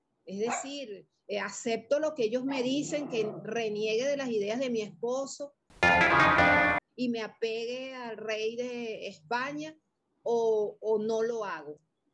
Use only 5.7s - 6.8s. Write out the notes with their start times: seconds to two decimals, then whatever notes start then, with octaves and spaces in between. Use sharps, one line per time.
5.83 F2 F4
6.01 E4
6.10 C#3 F3
6.20 D#4
6.38 F2 D4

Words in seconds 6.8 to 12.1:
y me apegue al rey de España o, o no lo hago.